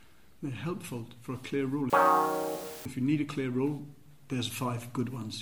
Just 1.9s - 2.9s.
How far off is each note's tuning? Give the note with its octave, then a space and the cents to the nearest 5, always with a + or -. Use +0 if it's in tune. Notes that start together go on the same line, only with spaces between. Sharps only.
D#3 +0 F#3 +0 C#4 +0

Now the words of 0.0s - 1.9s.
They're helpful for a clear rule.